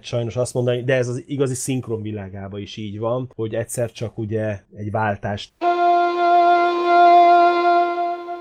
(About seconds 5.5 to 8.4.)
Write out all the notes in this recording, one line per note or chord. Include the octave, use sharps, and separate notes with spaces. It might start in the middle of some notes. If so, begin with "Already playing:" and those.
F4 F5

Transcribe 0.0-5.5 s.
sajnos azt mondani, de ez az igazi szinkron világában is így van, hogy egyszer csak ugye egy váltás